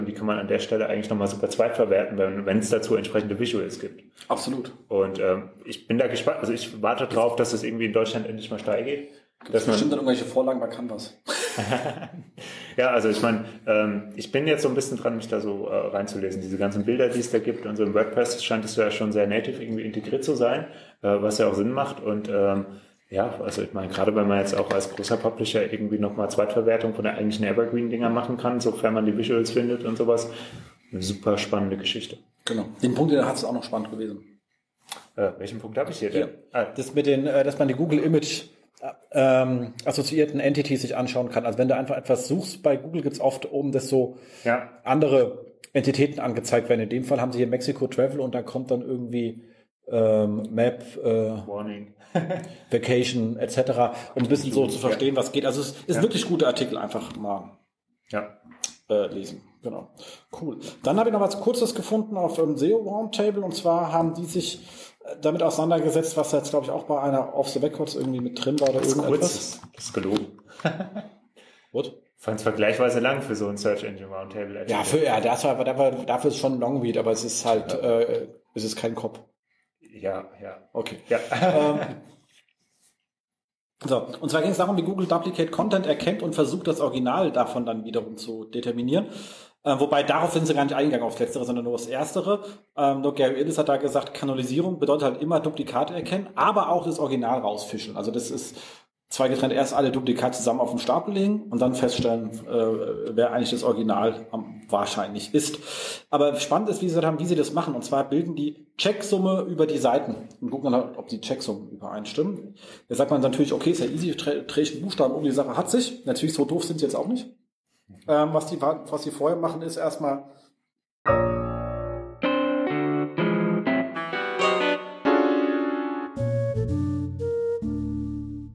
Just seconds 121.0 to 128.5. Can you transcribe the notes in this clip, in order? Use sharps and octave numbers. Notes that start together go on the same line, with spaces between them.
A#1 C#5 A#5 D#6 E6 A#6
C4 D4 C5
D3 F#4
E3 F3 G#3
A2 F#3 C4 E5
E3
E3 G3 B3 F#4
F#3 G4 C5 C#5 D#5
B3 D4 B4
C#4 D4 F4 F#4 G#4 A4
A#2 B3 C#5
A1 A#2 A4
F#2 C3 D4
A#4
D1 A3 D4